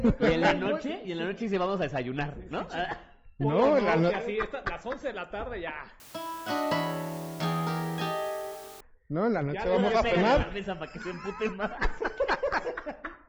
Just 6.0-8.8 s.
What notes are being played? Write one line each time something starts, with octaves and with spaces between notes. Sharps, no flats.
E4
D4 F#4 D#5 E5 F#5
E2 C#5 E5 B5
E2 E3 G#4 G5
G4 A#4
G4 A4 D#5 G#5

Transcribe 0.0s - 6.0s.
Muy, Y en la noche, y en la noche dice vamos a desayunar, ¿no? No, en la, no- Que así, esta- las 11 de la tarde ya.